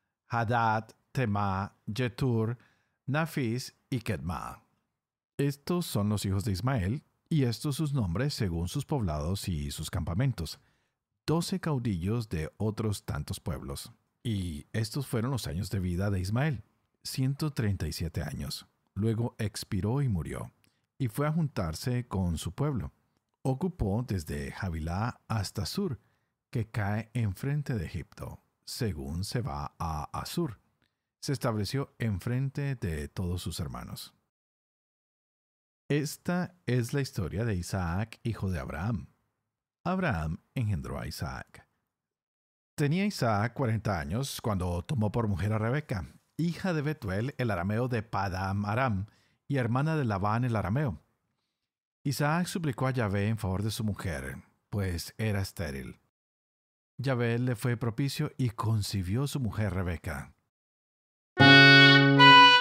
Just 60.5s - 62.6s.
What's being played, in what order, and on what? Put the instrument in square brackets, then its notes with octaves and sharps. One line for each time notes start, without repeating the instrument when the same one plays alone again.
[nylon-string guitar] C#3 [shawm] F#4
[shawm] B4 [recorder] B5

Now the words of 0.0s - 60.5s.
Hadad, Tema, Jetur, Nafis y Kedma. Estos son los hijos de Ismael, y estos sus nombres según sus poblados y sus campamentos, doce caudillos de otros tantos pueblos. Y estos fueron los años de vida de Ismael, 137 años. Luego expiró y murió, y fue a juntarse con su pueblo. Ocupó desde Javilá hasta Sur, que cae enfrente de Egipto, según se va a Asur. Se estableció enfrente de todos sus hermanos. Esta es la historia de Isaac, hijo de Abraham. Abraham engendró a Isaac. Tenía Isaac 40 años cuando tomó por mujer a Rebeca, hija de Betuel el arameo de Padam Aram y hermana de Labán el arameo. Isaac suplicó a Yahvé en favor de su mujer, pues era estéril. Yahvé le fue propicio y concibió su mujer Rebeca,